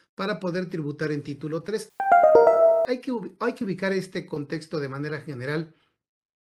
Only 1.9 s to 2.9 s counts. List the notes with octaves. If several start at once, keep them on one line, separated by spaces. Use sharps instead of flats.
G5
F5
D#5
A#4
E5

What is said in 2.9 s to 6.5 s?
Hay que, hay que ubicar este contexto de manera general.